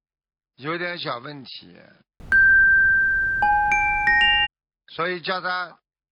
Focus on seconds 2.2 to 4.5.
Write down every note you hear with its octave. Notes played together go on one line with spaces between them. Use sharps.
G6
G#5
D7
A#6
F7